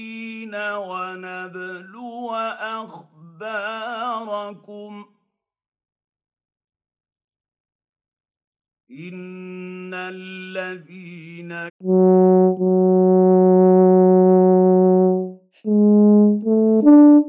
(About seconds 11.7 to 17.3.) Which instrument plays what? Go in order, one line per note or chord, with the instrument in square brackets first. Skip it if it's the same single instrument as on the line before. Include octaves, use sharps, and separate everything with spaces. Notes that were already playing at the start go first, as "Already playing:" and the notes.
[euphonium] F#3
F#3
G#3
A3
D4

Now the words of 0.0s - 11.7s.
ونبلو أخباركم. إن الذين